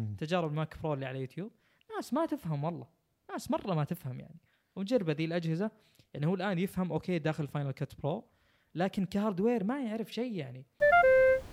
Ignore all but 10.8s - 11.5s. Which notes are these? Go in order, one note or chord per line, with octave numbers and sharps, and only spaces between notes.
D5
F5
C5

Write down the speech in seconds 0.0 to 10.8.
تجارب ال Mac Pro اللي على يوتيوب. ناس ما تفهم والله. ناس مرة ما تفهم يعني. ومجربه ذي الأجهزة. يعني هو الآن يفهم okay داخل Final Cut Pro لكن ك hardware ما يعرف شيء يعني.